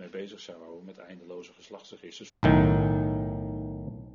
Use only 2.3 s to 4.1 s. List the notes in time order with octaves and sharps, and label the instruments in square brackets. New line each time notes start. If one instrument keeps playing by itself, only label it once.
[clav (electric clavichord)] B1 A2 D#3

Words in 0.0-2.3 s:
mee bezig zou houden met eindeloze geslachtsregisters.